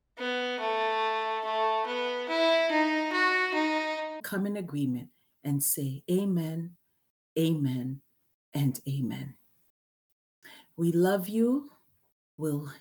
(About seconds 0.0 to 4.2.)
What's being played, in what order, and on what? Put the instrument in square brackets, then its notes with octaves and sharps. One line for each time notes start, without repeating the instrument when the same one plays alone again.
[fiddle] B3
A3
A3
B3
E4
D#4
F#4
D#4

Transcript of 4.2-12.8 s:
come in agreement and say, Amen, Amen, and Amen. We love you. We'll